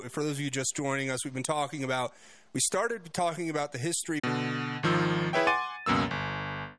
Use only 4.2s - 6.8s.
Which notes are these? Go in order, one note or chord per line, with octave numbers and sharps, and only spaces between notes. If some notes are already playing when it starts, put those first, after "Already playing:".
B2 D3
G#1 D#3 F3 F4 E6
E4 G#4 B4 C#5 E5 G5
F#5 G#5 C6 D6 A6 D#7
C#2 F#2 B2 A#3 E6
G1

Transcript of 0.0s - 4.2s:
For those of you just joining us, we've been talking about, we started talking about the history